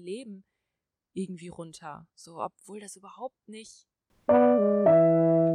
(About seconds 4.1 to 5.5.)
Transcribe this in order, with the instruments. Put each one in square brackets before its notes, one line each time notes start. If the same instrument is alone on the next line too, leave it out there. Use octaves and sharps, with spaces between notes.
[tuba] B3 [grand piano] D5
[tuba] G#3
[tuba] E3 [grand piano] E5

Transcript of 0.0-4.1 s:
Leben irgendwie runter. So, obwohl das überhaupt nicht,